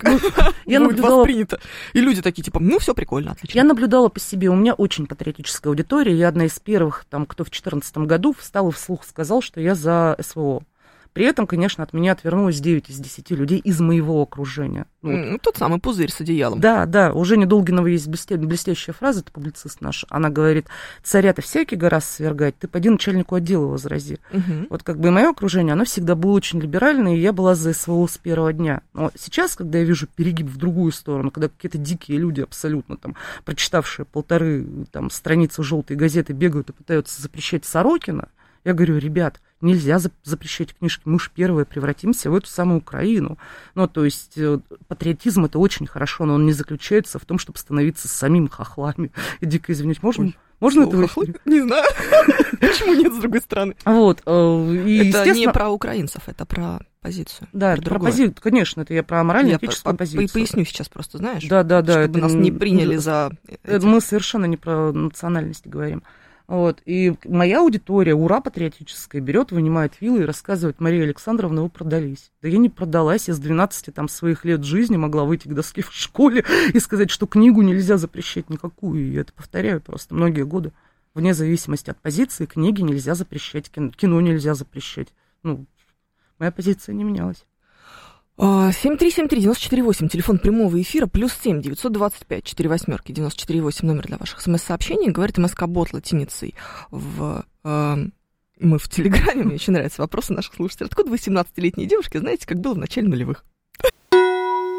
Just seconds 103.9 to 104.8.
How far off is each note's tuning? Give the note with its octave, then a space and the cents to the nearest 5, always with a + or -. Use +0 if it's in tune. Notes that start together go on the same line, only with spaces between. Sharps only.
F#4 -10 B5 -25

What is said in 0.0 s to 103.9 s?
Ну, я наблюдала... воспринято. И люди такие, типа, ну, все прикольно, отлично. Я наблюдала по себе. У меня очень патриотическая аудитория. Я одна из первых, там, кто в 2014 году встал и вслух сказал, что я за СВО. При этом, конечно, от меня отвернулось 9 из 10 людей из моего окружения. Ну, вот. Тот самый пузырь с одеялом. Да, да. У Жени Долгинова есть блестя... блестящая фраза, это публицист наш. Она говорит, царя-то всякий гора свергать, ты поди начальнику отдела возрази. Угу. Вот как бы и мое окружение, оно всегда было очень либеральное, и я была за СВО с первого дня. Но сейчас, когда я вижу перегиб в другую сторону, когда какие-то дикие люди абсолютно там, прочитавшие полторы там, страницы желтой газеты, бегают и пытаются запрещать Сорокина, Я говорю, ребят, нельзя запрещать книжки, мы же первые превратимся в эту самую Украину. Ну, то есть э, патриотизм это очень хорошо, но он не заключается в том, чтобы становиться самим хохлами. И дико извиняюсь, можно? Ой. Можно это хохлы? Не знаю. Почему нет, с другой стороны? Вот. Э, и, это не про украинцев, это про позицию. Да, про, про позицию, конечно, это я про морально-этическую позицию. Поясню сейчас просто, знаешь? Да, да, да. Чтобы нас не приняли за... Мы совершенно не про национальности говорим. Вот. И моя аудитория, ура патриотическая, берет, вынимает вилы и рассказывает, Мария Александровна, вы продались. Да я не продалась, я с 12 там, своих лет жизни могла выйти к доске в школе и сказать, что книгу нельзя запрещать никакую. И это повторяю просто многие годы. Вне зависимости от позиции, книги нельзя запрещать, кино, кино нельзя запрещать. Ну, моя позиция не менялась. 7373948, телефон прямого эфира, плюс 7 925 4 восьмерки 948, номер для ваших смс-сообщений. Говорит МСК-бот латиницей в... Э, мы в Телеграме, мне очень нравятся вопросы наших слушателей. Откуда вы 17-летние девушки знаете, как было в начале нулевых?